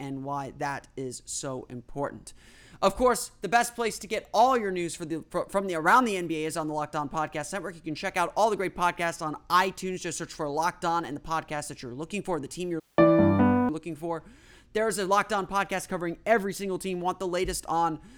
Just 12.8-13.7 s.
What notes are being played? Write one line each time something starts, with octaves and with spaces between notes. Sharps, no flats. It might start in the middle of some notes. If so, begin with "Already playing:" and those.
E3 D5
G2
B3